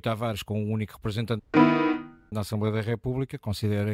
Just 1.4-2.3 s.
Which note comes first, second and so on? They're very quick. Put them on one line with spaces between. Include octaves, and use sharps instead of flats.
D#3 B3 E4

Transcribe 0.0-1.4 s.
Tavares, com o único representante